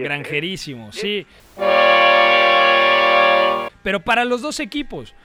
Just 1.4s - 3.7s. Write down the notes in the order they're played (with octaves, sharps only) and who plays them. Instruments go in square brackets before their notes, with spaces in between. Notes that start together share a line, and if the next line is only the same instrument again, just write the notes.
[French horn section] A#2 G3 F4 C#5 D5